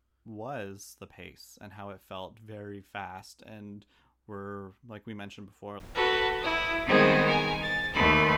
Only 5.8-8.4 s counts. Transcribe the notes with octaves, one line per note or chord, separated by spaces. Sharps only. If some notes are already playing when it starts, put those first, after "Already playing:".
F#4 A4 B4
E4 D#6
D#3 G3 G#3 B3 C4 G#4
A#4 G#5
A6
D#2 A3 B4 B5 C6